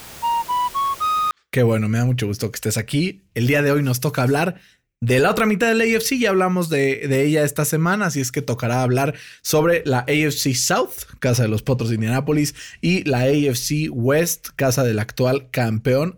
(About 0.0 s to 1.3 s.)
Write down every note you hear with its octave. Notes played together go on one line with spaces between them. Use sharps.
A#5
B5
C#6
D#6